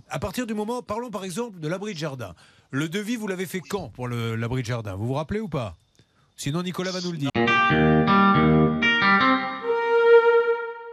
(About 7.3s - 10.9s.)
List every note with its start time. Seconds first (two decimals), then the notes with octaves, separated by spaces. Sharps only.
7.36 A#2
7.48 G4
7.70 D#2
8.08 G3
8.35 D#2
8.83 A#4
9.02 G3
9.21 C4
9.66 A#4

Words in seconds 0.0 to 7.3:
À partir du moment, parlons par exemple de l'abri de jardin. Le devis, vous l'avez fait quand pour l'abri de jardin? Vous vous rappelez ou pas? Sinon, Nicolas va nous le dire.